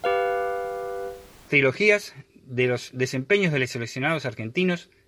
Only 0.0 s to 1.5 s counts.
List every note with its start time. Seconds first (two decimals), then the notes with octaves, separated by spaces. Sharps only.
0.04 G4 B4 F5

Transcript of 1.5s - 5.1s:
trilogías de los desempeños de los seleccionados argentinos